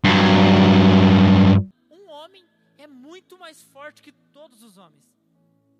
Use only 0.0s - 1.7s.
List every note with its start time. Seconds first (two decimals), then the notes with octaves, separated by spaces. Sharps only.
0.04 G2 F#3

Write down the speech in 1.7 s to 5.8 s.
um homem é muito mais forte que todos os homens.